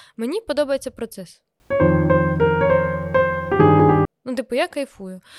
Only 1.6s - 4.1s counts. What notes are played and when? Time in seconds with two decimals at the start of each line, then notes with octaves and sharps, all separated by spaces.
1.70 C#5
1.80 F2 D#3 C5
2.10 C5
2.40 A#4
2.61 C#5
2.70 C5
3.14 C5
3.51 G4
3.59 G2 D#3 G#4
3.79 G#4
3.89 G4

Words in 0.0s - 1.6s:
мені подобається процес.